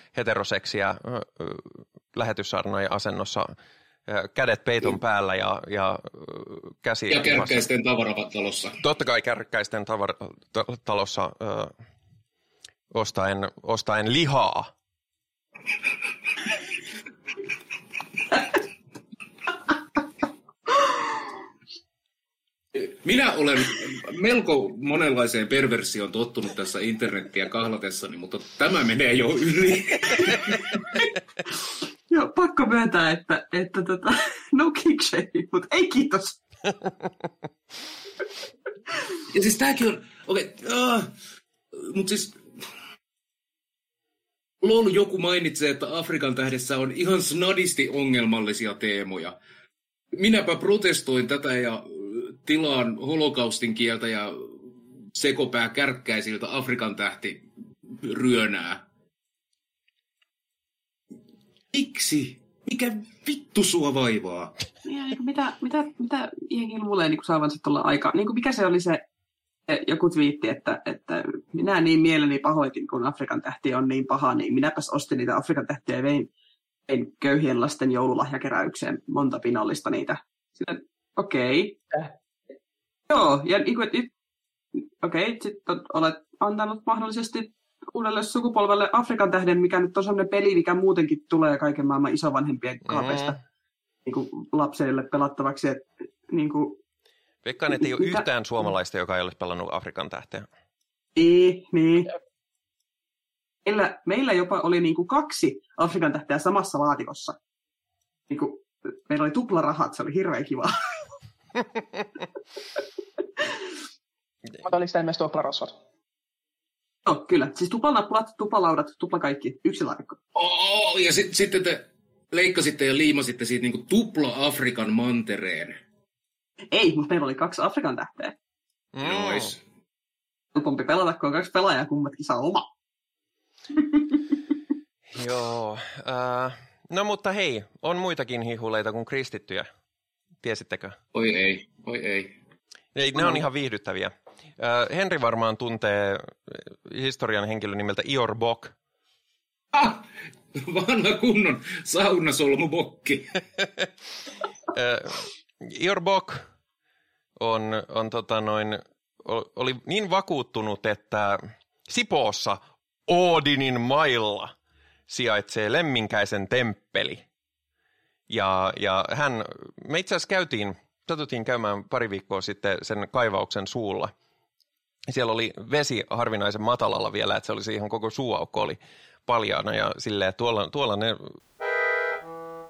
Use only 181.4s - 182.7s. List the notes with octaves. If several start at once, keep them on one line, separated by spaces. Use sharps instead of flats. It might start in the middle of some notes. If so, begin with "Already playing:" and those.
G#4 A#4 B4 D#5 E5 G5
E3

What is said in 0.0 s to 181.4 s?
heteroseksiä lähetyssarnojen asennossa kädet peiton päällä ja, ja käsi... Ja kärkkäisten tavaratalossa. Totta kai kärkkäisten tavaratalossa ö, ostaen, ostaen lihaa. Minä olen melko monenlaiseen perversioon tottunut tässä internettiä kahlatessani, mutta tämä menee jo yli. Joo, pakko myöntää, että, että tota, no kick mutta ei kiitos. ja siis tämäkin on, okei, okay, uh, mutta siis Lol joku mainitsee, että Afrikan tähdessä on ihan snadisti ongelmallisia teemoja. Minäpä protestoin tätä ja tilaan holokaustin kieltä ja sekopää kärkkäisiltä Afrikan tähti ryönää. Miksi? Mikä vittu sua vaivaa? Ja, niin kuin, mitä, mitä, mitä jengi luulee niin saavansa tuolla aikaa? Niin kuin, mikä se oli se se joku twiitti, että, että minä niin mieleni pahoitin, kun Afrikan tähti on niin paha, niin minäpäs ostin niitä Afrikan tähtiä ja vein, vein köyhien lasten joululahjakeräykseen monta pinallista niitä. Sitten, okei. Okay. Joo, ja niin kuin, okei, okay, sitten olet antanut mahdollisesti uudelle sukupolvelle Afrikan tähden, mikä nyt on sellainen peli, mikä muutenkin tulee kaiken maailman isovanhempien kaapeista mm. niin kuin lapsille pelattavaksi. Että, niin kuin, Veikkaan, että ei ole Mitä? yhtään suomalaista, joka ei ole pelannut Afrikan tähteä. Niin, niin. Meillä, meillä jopa oli niin kuin kaksi Afrikan tähteä samassa laatikossa. Niin kuin, meillä oli tuplarahat, se oli hirveän kiva. Mutta oliko tämä myös tuplarosvat? Joo, kyllä. Siis tuplanappulat, tuplalaudat, tupla kaikki, yksi laatikko. Oh, ja sitten sit te leikkasitte ja liimasitte siitä niin tupla Afrikan mantereen. Ei, mutta meillä oli kaksi Afrikan tähteä. Mm. Nois. Helpompi pelata, kun on kaksi pelaajaa, kummatkin saa oma. Joo. Äh, no mutta hei, on muitakin hihuleita kuin kristittyjä. Tiesittekö? Oi ei, oi ei. Ei, ne on ihan viihdyttäviä. Äh, Henri varmaan tuntee historian henkilön nimeltä Ior Bok. Ah! Vanha kunnon saunasolmubokki. äh, Ior Bok on, on tota noin, oli niin vakuuttunut, että Sipoossa Oodinin mailla sijaitsee Lemminkäisen temppeli. Ja, ja hän, me itse asiassa käytiin, satuttiin käymään pari viikkoa sitten sen kaivauksen suulla. Siellä oli vesi harvinaisen matalalla vielä, että se olisi ihan koko suuaukko oli paljaana ja silleen, tuolla, tuolla ne